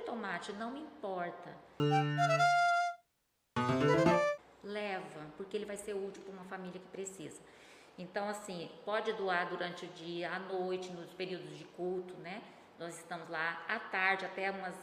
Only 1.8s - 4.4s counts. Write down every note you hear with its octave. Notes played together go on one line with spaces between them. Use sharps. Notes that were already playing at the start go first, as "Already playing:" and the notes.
Already playing: D3
G5
F5
E5
F5
B2
C3
D3
B4
E3 C5
F3 E5
D5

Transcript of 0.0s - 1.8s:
tomate, não importa,